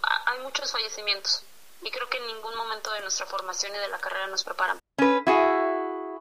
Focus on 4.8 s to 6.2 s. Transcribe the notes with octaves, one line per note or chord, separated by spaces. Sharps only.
C#4 B4
E4 F#4 G#4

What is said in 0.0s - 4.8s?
hay muchos fallecimientos y creo que en ningún momento de nuestra formación y de la carrera nos preparan